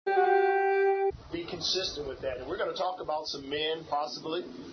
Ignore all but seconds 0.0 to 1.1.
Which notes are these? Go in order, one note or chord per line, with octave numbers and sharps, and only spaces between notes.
G4
F#4
G4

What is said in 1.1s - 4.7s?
be consistent with that. And we're going to talk about some men, possibly,